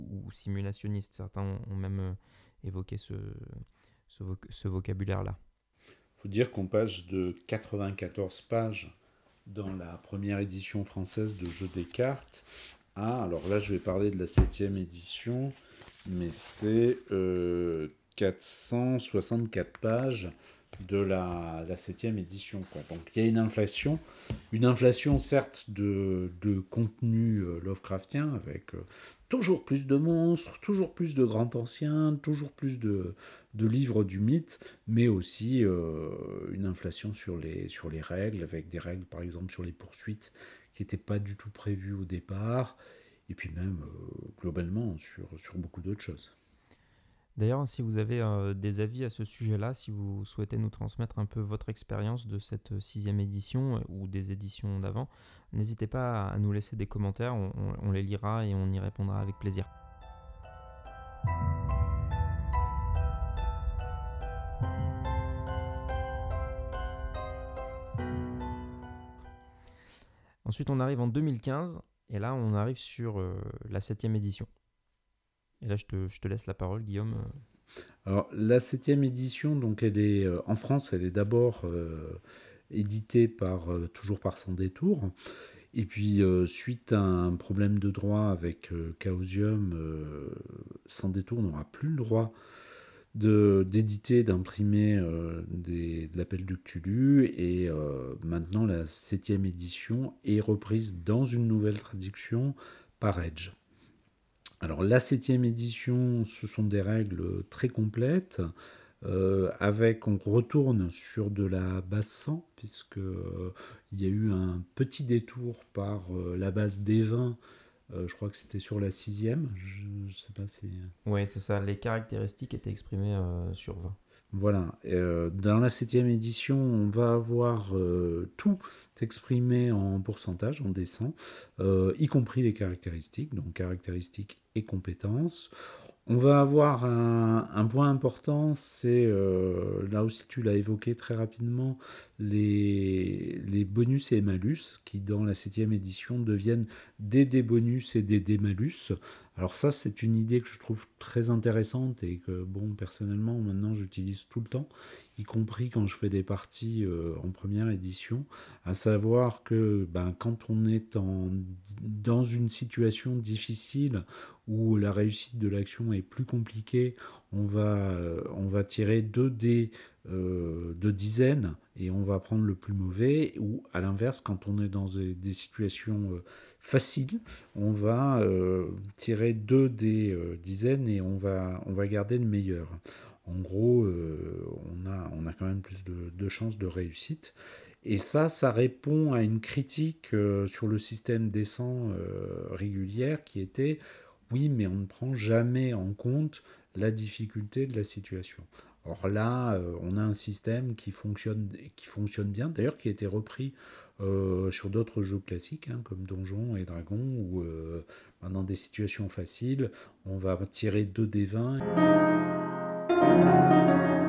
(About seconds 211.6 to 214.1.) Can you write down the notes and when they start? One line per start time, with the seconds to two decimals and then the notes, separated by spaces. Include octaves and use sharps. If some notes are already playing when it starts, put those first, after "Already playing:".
Already playing: F2 C3 F3 G#3
211.77 D#4
212.89 F4
213.01 F2 C#3 F#3 D#4
213.21 F4
213.27 F#4
213.50 D#4
213.68 C#4
213.84 D#4